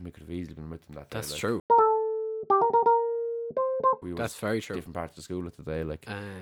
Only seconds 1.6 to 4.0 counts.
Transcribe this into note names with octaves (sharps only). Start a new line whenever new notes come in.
A#4
A4
G4
A#4
A#4
A#4
C5
C5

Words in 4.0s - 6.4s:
we That's very true. Different parts of the school at the day, like Uh,